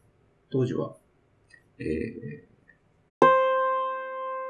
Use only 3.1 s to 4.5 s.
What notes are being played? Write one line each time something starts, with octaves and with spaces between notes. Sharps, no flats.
C5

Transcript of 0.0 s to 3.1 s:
当時は、えー